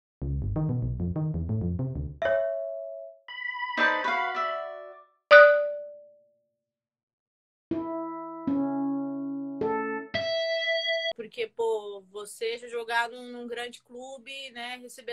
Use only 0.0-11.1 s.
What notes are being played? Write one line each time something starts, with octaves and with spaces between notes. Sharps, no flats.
C#2
G1
D#3
B2
B1
F2
D#3
E2
A2
F2
C3
D2
C#5 E5
B5
D#4 B4 C5 D5 A5 E6
F#4 B4 F5
D5 E5
D5 D#6 F#6
E4
C#4
A4
E5